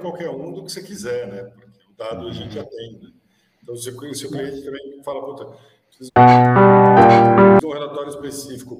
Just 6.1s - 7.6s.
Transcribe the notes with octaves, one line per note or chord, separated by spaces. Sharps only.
B2 F#5
G3
A#2 G5
G3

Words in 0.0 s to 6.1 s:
qualquer um do que você quiser, né? Porque o dado a gente já tem, né? Então, se, se o cliente também fala, puta, preciso